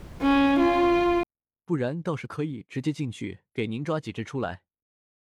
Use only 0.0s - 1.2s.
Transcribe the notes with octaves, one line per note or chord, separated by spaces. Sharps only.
C#4
F4